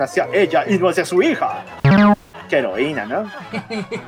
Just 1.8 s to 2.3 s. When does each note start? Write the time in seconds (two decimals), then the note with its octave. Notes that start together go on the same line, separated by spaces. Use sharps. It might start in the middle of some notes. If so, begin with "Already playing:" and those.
1.85 C#3
1.91 G3
1.98 G#3